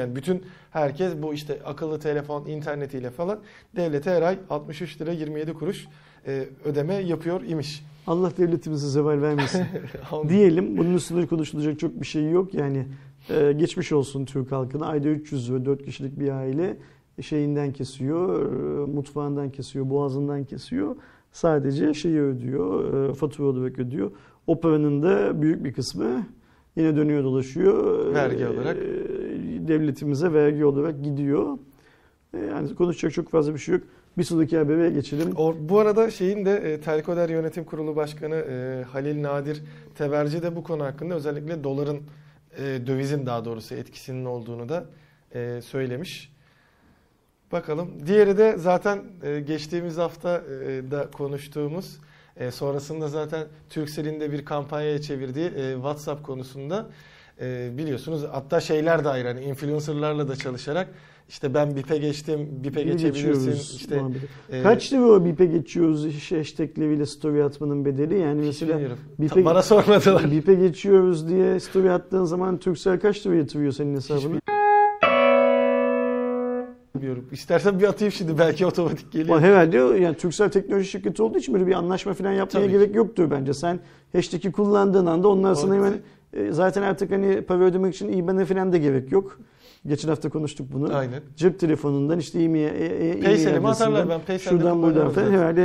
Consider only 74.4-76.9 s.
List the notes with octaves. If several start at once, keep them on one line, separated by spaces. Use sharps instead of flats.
G#4
B3 C#5 D5 E5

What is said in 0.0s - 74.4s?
Yani bütün herkes bu işte akıllı telefon, internetiyle falan devlete her ay 63 lira 27 kuruş e, ödeme yapıyor imiş. Allah devletimize zeval vermesin. Diyelim bunun üstünde konuşulacak çok bir şey yok. Yani e, geçmiş olsun Türk halkına. Ayda 300 ve 4 kişilik bir aile şeyinden kesiyor, e, mutfağından kesiyor, boğazından kesiyor. Sadece şeyi ödüyor, e, fatura olarak ödüyor. O paranın da büyük bir kısmı yine dönüyor dolaşıyor. Vergi E, olarak. Devletimize vergi olarak gidiyor. E, Yani konuşacak çok fazla bir şey yok. Bir sonraki habere geçelim. O, bu arada şeyin de e, Telkoder Yönetim Kurulu Başkanı e, Halil Nadir Teberci de bu konu hakkında özellikle doların e, dövizin daha doğrusu etkisinin olduğunu da e, söylemiş. Bakalım. Diğeri de zaten e, geçtiğimiz hafta e, da konuştuğumuz e, sonrasında zaten Turkcell'in de bir kampanyaya çevirdiği e, WhatsApp konusunda e, biliyorsunuz hatta şeyler de ayrı hani influencerlarla da çalışarak işte ben BIP'e geçtim, BIP'e Bir geçebilirsin. İşte e, Kaç lira o BİP'e geçiyoruz iş hashtagleriyle story atmanın bedeli? Yani hiç mesela. BİP'e, Bana sormadılar. BİP'e geçiyoruz diye story attığın zaman Turkcell kaç lira yatırıyor senin Hiç hesabına?